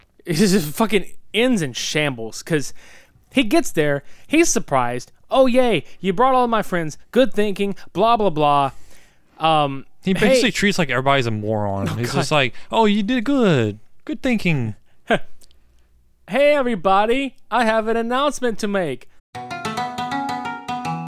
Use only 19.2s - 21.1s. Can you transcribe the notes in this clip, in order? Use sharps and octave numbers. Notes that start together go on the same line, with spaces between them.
B2
F4
A3
B3
B3
C#4
B3
A#4
B3
E3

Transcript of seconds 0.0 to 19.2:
is just fucking ends in shambles because he gets there, he's surprised. Oh, yay, you brought all my friends. Good thinking, blah, blah, blah. Um, He hey- basically treats like everybody's a moron. He's God. just like, "Oh, you did good. Good thinking." Hey, everybody, I have an announcement to make.